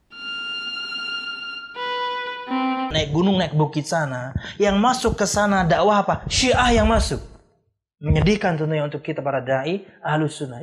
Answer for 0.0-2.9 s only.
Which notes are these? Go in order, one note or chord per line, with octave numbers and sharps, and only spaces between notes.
F6
B4
C4